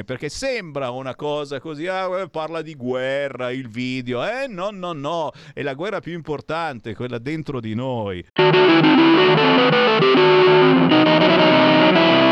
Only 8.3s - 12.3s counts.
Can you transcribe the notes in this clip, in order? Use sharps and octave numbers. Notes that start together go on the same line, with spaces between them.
D#3 F#4
A3 F#4
D#3 E4
C4 D#4
D#3 E4
A3 F#4
D#3
A4
C4
D#3 B4
A3 B4
D#3 A4
C4 G4
D#3 F#4
A3
D#3
C4
E2
C3 D#4
E2 D#4
F#3 D#4
E4
E2 D#4
C3
E2
F#3
E2 E4
C3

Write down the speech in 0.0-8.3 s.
Perché sembra una cosa così, ah, parla di guerra, il video. Eh no, no, no, è la guerra più importante, quella dentro di noi.